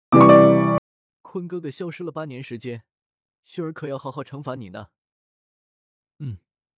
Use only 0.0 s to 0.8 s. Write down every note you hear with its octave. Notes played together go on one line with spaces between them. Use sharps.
C3 E3 G3 D6
C#6
D5 D6